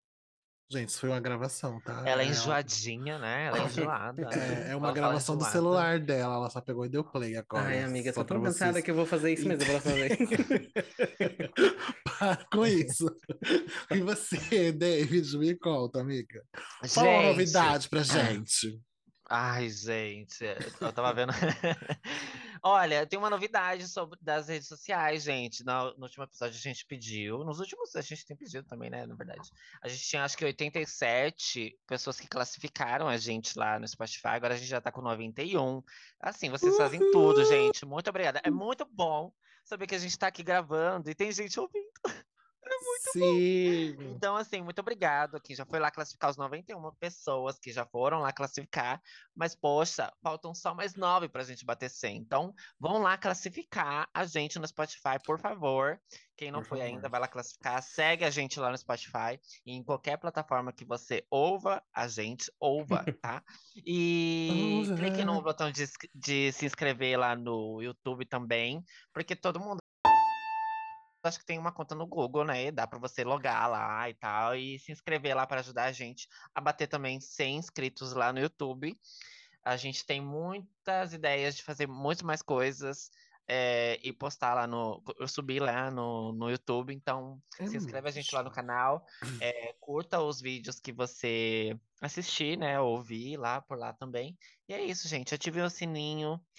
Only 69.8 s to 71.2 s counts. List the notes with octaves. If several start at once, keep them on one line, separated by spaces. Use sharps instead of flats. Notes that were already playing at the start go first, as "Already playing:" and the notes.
A5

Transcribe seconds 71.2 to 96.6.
acho que tem uma conta no Google, né? Dá para você logar lá e tal, e se inscrever lá para ajudar a gente a bater também 100 inscritos lá no YouTube. A gente tem muitas ideias de fazer muito mais coisas é, e postar lá no. Eu subi lá no, no YouTube, então se inscreve a gente lá no canal, é, curta os vídeos que você assistir, né? Ouvir lá por lá também. E é isso, gente. Ative o sininho.